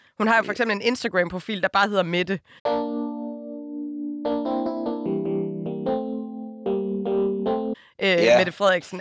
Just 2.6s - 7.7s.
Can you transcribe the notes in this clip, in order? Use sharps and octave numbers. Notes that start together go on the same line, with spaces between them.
A#3 D4
A#3 D4
C4 E4
C4 E4
A#3 D4
E3 G3
E3 G3
G3 A#3
A3 C4
G3 A#3
G3 A#3
A3 C4